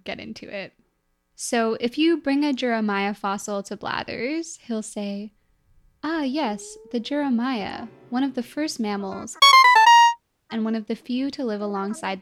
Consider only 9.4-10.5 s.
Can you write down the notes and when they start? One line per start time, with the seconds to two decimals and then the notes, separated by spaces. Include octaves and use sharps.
9.42 C#6
9.53 C6
9.64 B5
9.75 A5
9.86 A#5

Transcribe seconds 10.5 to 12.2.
and one of the few to live alongside